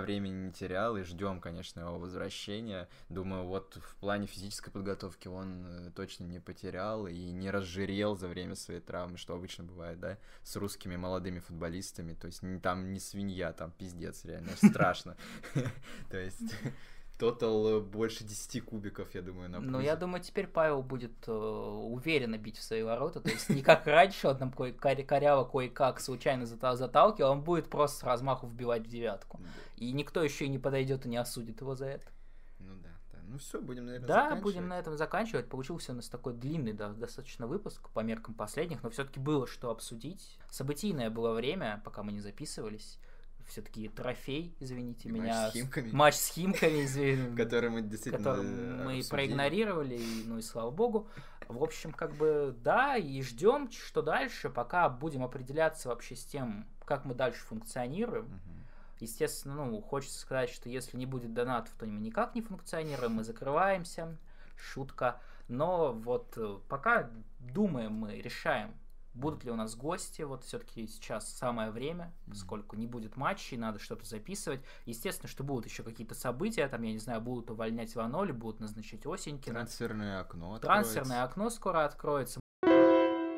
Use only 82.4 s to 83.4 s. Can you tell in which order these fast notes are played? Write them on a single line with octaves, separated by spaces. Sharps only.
F#4 E4 C5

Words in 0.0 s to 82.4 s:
времени не терял, и ждем, конечно, его возвращения. Думаю, вот в плане физической подготовки он э, точно не потерял и не разжирел за время своей травмы, что обычно бывает, да, с русскими молодыми молодыми футболистами, то есть там не свинья, там пиздец, реально страшно. То есть тотал больше 10 кубиков, я думаю, на Ну, я думаю, теперь Павел будет э, уверенно бить в свои ворота, то есть не как раньше, он там кое коряво кое-как случайно заталкивал, он будет просто с размаху вбивать в девятку. И никто еще и не подойдет и не осудит его за это. Ну да. Ну все, будем, наверное, Да, будем на этом заканчивать. Получился у нас такой длинный, да, достаточно выпуск по меркам последних, но все-таки было что обсудить. Событийное было время, пока мы не записывались. Все-таки трофей, извините И меня. Матч с Химками. Матч с Химками, извините. Который мы действительно который мы обсудили. проигнорировали, и, ну и слава богу. В общем, как бы, да, и ждем, что дальше, пока будем определяться вообще с тем, как мы дальше функционируем. Мгм. Естественно, ну, хочется сказать, что если не будет донатов, то мы никак не функционируем, мы закрываемся. Шутка. Но вот э, пока думаем мы, решаем, будут ли у нас гости. Вот все-таки сейчас самое время, поскольку не будет матчей, надо что-то записывать. Естественно, что будут еще какие-то события, там, я не знаю, будут увольнять Ваноли, будут назначить Осенькина. Трансферное окно Трансферное откроется. окно скоро откроется.